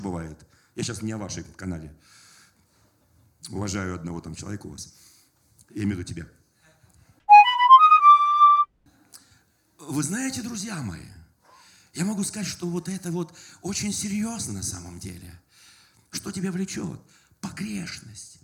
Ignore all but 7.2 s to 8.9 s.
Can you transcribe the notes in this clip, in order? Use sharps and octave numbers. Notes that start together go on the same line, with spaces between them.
G#5
B5
B5
C6
D#6
D#6
D6